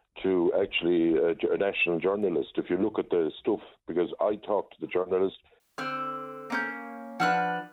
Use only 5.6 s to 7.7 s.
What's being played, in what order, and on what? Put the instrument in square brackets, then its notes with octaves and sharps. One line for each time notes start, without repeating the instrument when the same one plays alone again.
[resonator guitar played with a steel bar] D3 C4 [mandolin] F6
[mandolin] A#3 C#4 G6
[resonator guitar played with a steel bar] F3 D4 B4 [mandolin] F#5 F6 F#6